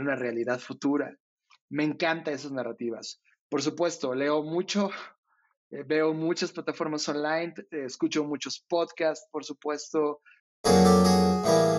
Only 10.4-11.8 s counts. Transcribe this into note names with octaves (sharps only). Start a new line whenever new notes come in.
F2 D3 F#3 A#3 F#4 G#4
G4 A4
F#4 G#4
A2 E3 G3 A#3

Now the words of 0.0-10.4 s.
una realidad futura. Me encantan esas narrativas. Por supuesto, leo mucho, eh, veo muchas plataformas online, eh, escucho muchos podcasts, por supuesto,